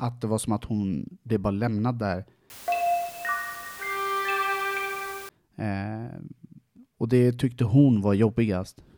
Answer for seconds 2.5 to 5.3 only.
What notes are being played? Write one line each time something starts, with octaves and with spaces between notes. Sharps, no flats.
F5 E7
D6 F#6 A#6
G4 G6 C7
A6 E7
D7